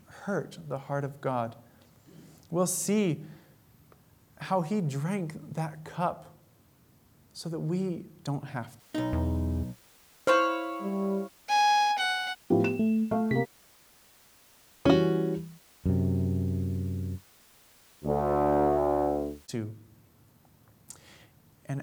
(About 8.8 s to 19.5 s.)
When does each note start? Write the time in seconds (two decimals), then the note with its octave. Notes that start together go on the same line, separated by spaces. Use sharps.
8.95 B1 D#4
9.13 E2
10.27 E4 C5 C#5 F5
10.81 G3
11.49 G#5
11.99 F#5
12.50 A2 F3 B3 G4
12.64 E7
12.79 A3
13.11 A3 F5
13.31 C3 A#3 G4 B6
14.85 E3 G3 C#4 F#4
15.86 F#2 C3
18.04 D2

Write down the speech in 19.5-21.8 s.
to. And